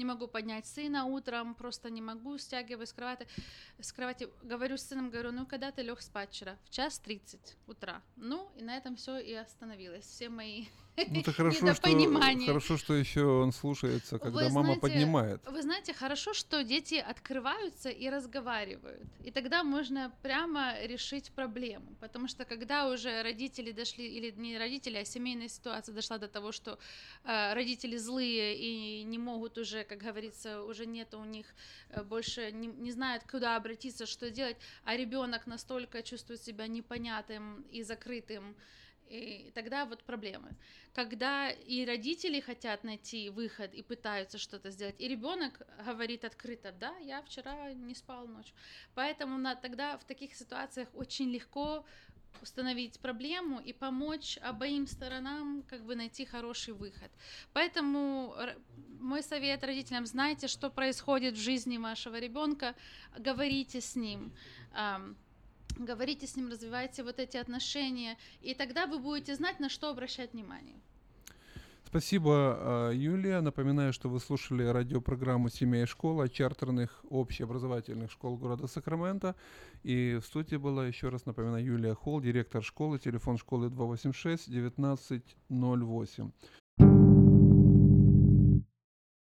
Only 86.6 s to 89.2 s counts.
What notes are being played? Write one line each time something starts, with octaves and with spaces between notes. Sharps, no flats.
A#1 G#2 D3 G3